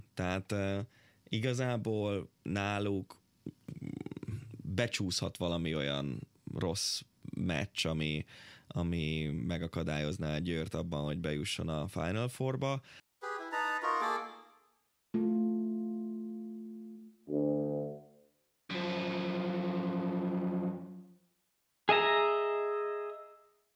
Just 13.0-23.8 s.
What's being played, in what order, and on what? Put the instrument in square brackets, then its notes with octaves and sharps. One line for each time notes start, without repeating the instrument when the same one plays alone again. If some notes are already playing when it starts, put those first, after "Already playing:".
[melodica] G4 G#4 B4
E4
D#4 B4 A5 A#5
D#4 F4 F#4 A#4
A#3 G#4 A4 D6
[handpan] A3 F4
[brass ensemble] D2
[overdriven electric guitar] F#2 F3
[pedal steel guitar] G#4 D#5 E5 A#5